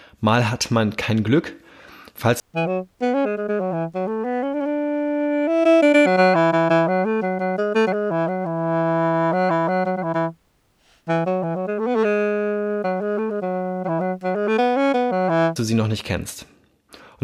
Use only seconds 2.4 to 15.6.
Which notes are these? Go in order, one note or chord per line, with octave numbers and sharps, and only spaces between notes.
E3
F#3
B3
C#4
G#3
G#3
G#3
F#3
E3
F#3
A3
B3
C#4
D4
C#4
D4
E4
E4
D4
D4
F#3
F#3
E3
E3
E3
F#3
A3
F#3
F#3
G#3
A3
F#3
G#3
E3
F#3
E3
F#3
E3
F#3
F#3
F#3
E3
E3
E3
F#3
E3
F#3
G#3
A3
B3
A3
G#3
F#3
G#3
A3
G#3
F#3
F#3
E3
F#3
F#3
G#3
A3
B3
C#4
B3
F#3
E3